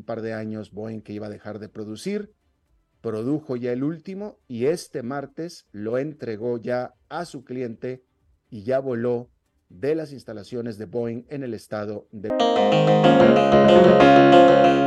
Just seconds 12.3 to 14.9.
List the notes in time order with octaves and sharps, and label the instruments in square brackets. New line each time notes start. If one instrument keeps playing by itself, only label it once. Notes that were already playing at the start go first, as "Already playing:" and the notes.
Already playing: [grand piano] C4 D#4
[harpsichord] A#3
G#2
D#3
G#2
[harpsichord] F3 [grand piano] A#3 C#4
[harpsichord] C#2 [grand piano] A#3
[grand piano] G#3
[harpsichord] C#3
[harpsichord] C#2 [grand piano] G#3
[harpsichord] F3 [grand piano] G#3
[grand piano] F#3
[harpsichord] C#2 [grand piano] G#3
[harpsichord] C#3 [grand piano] C#4 F4
[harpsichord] C#2
F3
C#2
C#3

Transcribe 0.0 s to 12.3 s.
par de años Boeing que iba a dejar de producir. Produjo ya el último y este martes lo entregó ya a su cliente y ya voló de las instalaciones de Boeing en el estado de